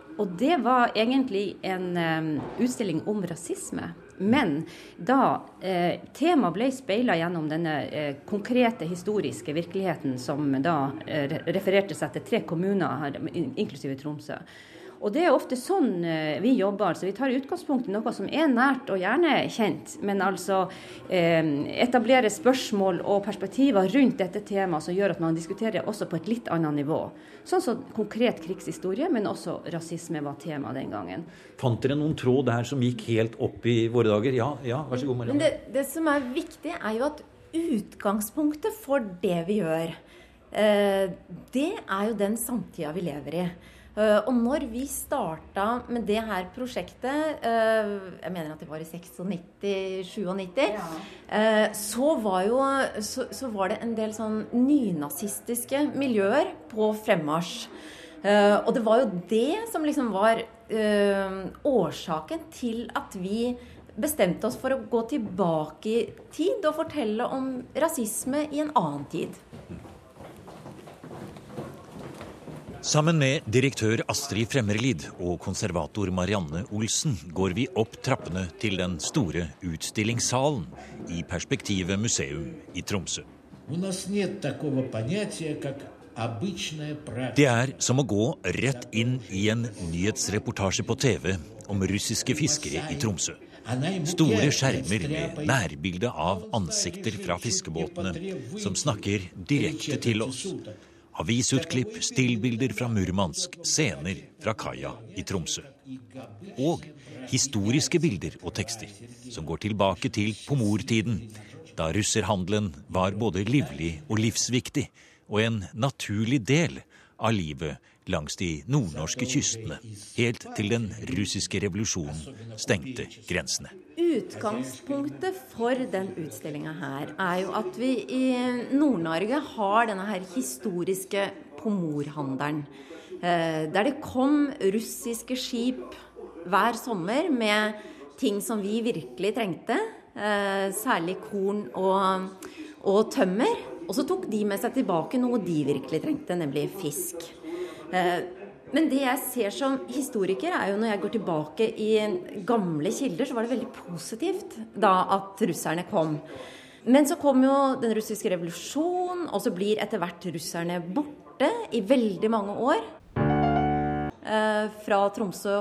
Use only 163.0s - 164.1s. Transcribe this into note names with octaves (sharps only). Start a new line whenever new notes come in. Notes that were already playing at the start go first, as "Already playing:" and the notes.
D2 D3
F#5
F5
F#5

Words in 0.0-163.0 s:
Og det var egentlig en eh, utstilling om rasisme. Men da eh, temaet ble speila gjennom denne eh, konkrete historiske virkeligheten som da eh, refererte seg til tre kommuner, her, inklusive Tromsø, og det er ofte sånn eh, vi jobber. altså Vi tar utgangspunkt i noe som er nært og gjerne kjent, men altså eh, etablere spørsmål og perspektiver rundt dette temaet som gjør at man diskuterer også på et litt annet nivå. Sånn som konkret krigshistorie, men også rasisme var tema den gangen. Fant dere noen tråd der som gikk helt opp i våre dager? Ja, ja vær så god, Marianne. Men det, det som er viktig, er jo at utgangspunktet for det vi gjør, eh, det er jo den samtida vi lever i. Eh, og når vi starta med det her prosjektet, eh, jeg mener at det var i 96-97, ja. Eh, så, var så, så var det en del sånn nynazistiske miljøer på fremmarsj. Og det var jo det som liksom var årsaken til at vi bestemte oss for å gå tilbake i tid og fortelle om rasisme i en annen tid. Sammen med direktør Astrid Fremmerlid og konservator Marianne Olsen går vi opp trappene til den store utstillingssalen i Perspektivet museum i Tromsø. Det er som å gå rett inn i en nyhetsreportasje på TV om russiske fiskere i Tromsø. Store skjermer med nærbilde av ansikter fra fiskebåtene som snakker direkte til oss. Avisutklipp, stillbilder fra Murmansk, scener fra kaia i Tromsø. Og historiske bilder og tekster som går tilbake til pomortiden, da russerhandelen var både livlig og livsviktig, og en naturlig del av livet langs de nordnorske kystene, helt til den russiske revolusjonen stengte grensene. Utgangspunktet for den utstillinga her er jo at vi i Nord-Norge har denne her historiske pomorhandelen. Eh, der det kom russiske skip hver sommer med ting som vi virkelig trengte. Eh, særlig korn og, og tømmer. Og så tok de med seg tilbake noe de virkelig trengte, nemlig fisk. Eh, men det jeg ser som historiker, er jo når jeg går tilbake i gamle kilder, så var det veldig positivt da at russerne kom. Men så kom jo den russiske revolusjonen, og så blir etter hvert russerne borte i veldig mange år.